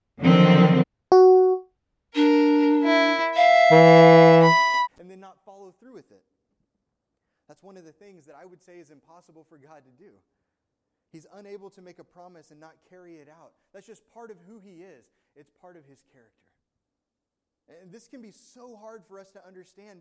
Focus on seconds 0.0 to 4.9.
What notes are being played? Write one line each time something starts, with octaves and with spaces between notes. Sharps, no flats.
D3 D#3 F3 F#3 C4
F#4
D4 A#4
E4
E5 F5
E3
B5